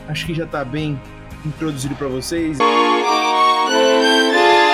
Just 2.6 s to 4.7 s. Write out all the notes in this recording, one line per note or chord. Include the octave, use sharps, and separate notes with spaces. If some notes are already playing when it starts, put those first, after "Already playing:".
Already playing: A#3 D4 F4 G#4 C#6
A#3 D#4 F#4 D6
C#6
A3 C4 E4 A4 F#6
G6
D4 F4 G#4 A6